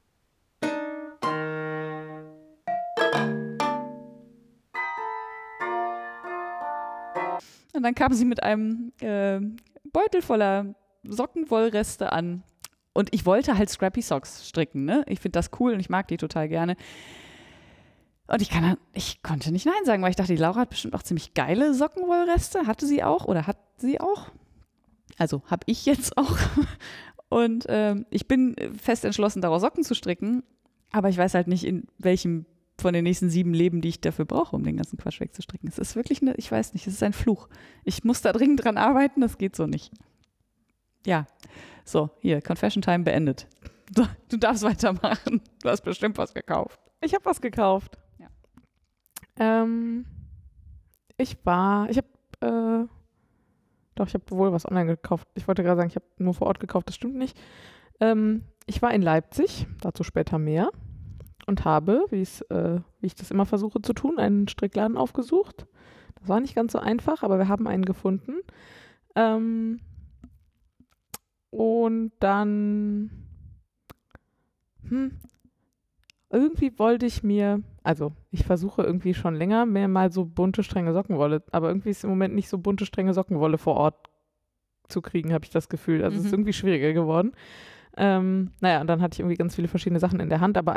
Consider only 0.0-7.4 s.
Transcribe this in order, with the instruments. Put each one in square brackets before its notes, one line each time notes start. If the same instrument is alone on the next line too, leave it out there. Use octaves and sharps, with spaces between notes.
[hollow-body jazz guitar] D4 D#4
[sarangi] D#3 [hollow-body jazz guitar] C6
[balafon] E5 [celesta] F5
[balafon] E4 F4 [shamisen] A4 C5 E5 [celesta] A#4 G#6
[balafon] D3 A3 E5 [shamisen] G3 E4 F4
[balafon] B3 F#4 [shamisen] D4
[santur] G5 A#5 B5 D#6
A4
A#3 F4 D5 A#5
F4 D#5
D4
F3 F#3 D#4 E5